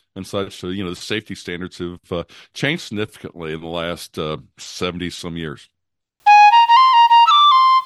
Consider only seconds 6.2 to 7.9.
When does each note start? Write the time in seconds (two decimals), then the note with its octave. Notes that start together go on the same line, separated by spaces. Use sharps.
6.26 G#5
6.52 A#5
6.68 A#5
6.77 C6
6.93 A#5
7.10 A#5
7.27 E6
7.31 D6
7.52 C6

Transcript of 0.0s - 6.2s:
and such. So, you know, the safety standards have uh, changed significantly in the last seventy uh, some years.